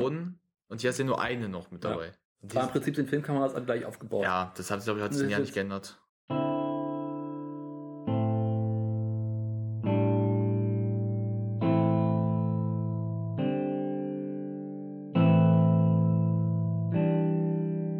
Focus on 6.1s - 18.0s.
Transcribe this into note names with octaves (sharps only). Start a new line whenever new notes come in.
D3 C4 E4
A2 A3 C4
A2 G3 D4
A2 E3 A3 C4 E4
D3 G3 C4
A2 E3 A3 C4 E4
E3 G3 D4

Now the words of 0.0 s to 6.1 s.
Boden und hier hast ja nur eine noch mit Ja. dabei. Und Aber im Prinzip sind Filmkameras alle gleich aufgebaut. Ja, das hat sich, glaube ich, hat sich ist nicht geändert.